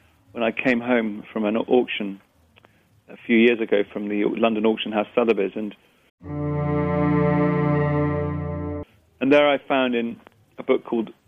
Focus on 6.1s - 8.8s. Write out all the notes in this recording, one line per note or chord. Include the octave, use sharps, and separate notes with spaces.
F2 D3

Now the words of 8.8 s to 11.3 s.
and there I found in a book called